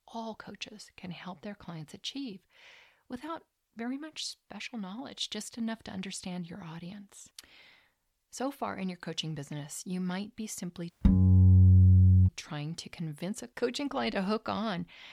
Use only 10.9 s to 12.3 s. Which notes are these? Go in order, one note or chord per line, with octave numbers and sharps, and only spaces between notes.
F#2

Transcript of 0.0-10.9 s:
all coaches can help their clients achieve without very much special knowledge, just enough to understand your audience. So far in your coaching business, you might be simply